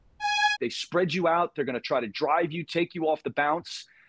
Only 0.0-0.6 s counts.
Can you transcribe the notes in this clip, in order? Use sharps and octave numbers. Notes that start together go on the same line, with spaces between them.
G#5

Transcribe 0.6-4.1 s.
They spread you out. They're going to try to drive you, take you off the bounce.